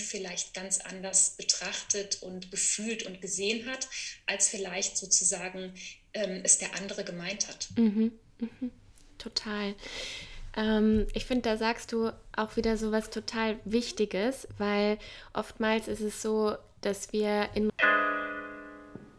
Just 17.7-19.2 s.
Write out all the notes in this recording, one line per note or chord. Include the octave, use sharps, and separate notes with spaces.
G#3 D4 B4 C5 D#5 E5